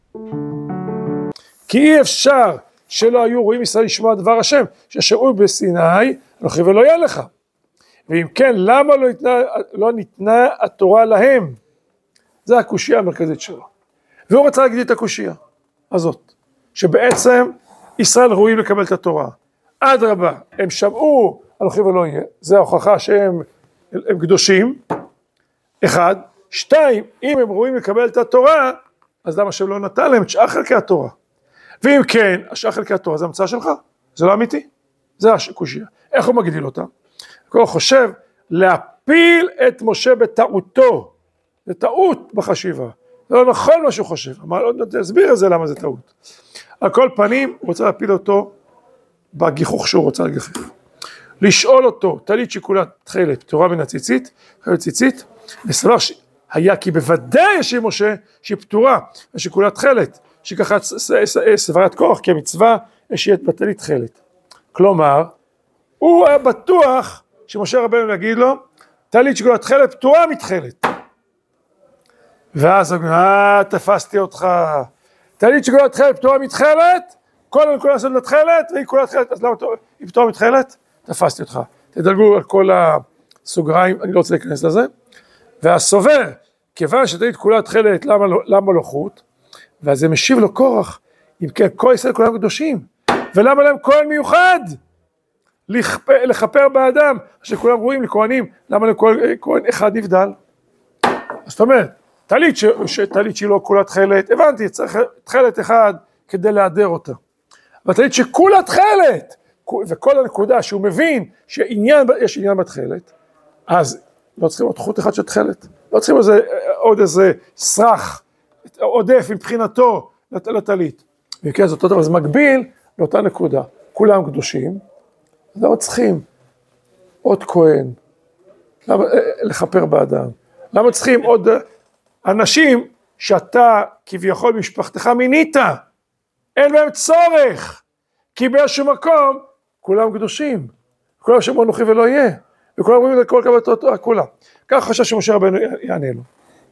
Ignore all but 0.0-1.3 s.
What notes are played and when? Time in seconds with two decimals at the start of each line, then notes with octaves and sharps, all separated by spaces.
0.15 A3
0.32 D3
0.51 D3
0.69 F#3
0.88 A3
1.06 D3